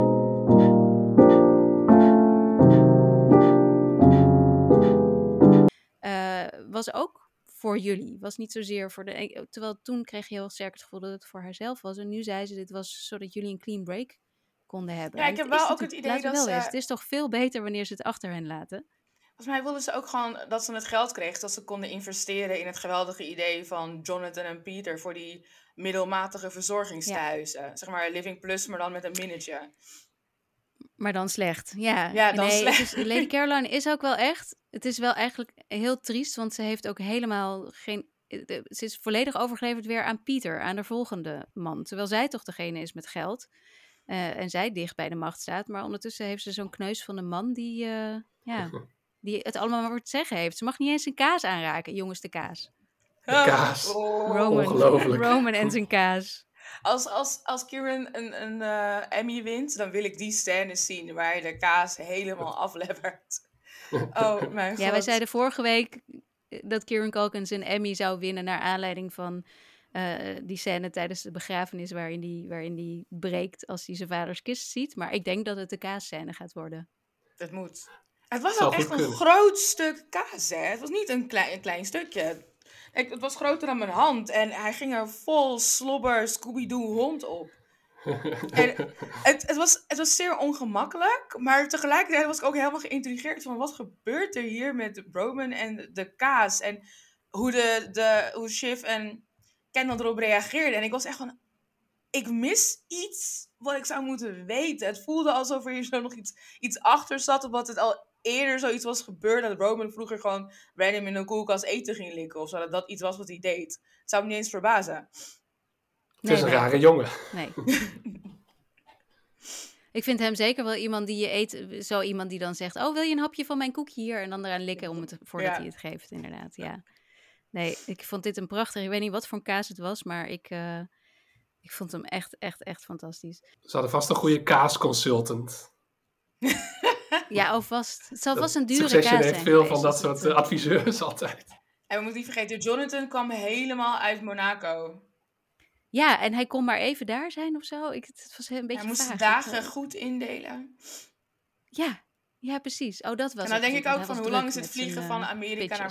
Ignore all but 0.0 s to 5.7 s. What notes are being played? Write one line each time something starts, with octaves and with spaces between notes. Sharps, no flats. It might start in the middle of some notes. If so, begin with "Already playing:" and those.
Already playing: B2 G#3 C4 D#4 G#4
A#2 G3 A#3 D#4
F3 A#3 D4 G4 C5
A3 C#4 F4
C3 D#3 F#3
F3 A#3 D4 G4
F2 C#3 F#3
E3 G#3 B3 D#4 G4
D3 G3 B3 E4 G#4